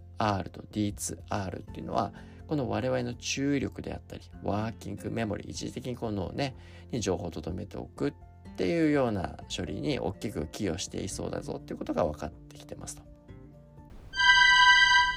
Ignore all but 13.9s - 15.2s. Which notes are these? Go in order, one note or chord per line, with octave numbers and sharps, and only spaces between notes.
B5 G6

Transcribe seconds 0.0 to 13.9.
R と D2R っていうのは、この我々の注意力であったり、ワーキングメモリー、一時的にこのね、に情報を留めておくっていうような処理に大きく寄与していそうだぞっていうことが分かってきてますと。